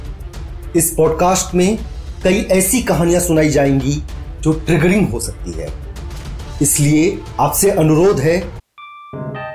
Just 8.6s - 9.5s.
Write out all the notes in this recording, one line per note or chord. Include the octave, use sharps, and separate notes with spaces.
D6
D2 G2 C3 G#3
D#5 G5 A5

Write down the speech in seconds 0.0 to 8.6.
इस पॉडकास्ट में कई ऐसी कहानियाँ सुनाई जाएँगी जो ट्रिगरिंग हो सकती है। इसलिए आपसे अनुरोध है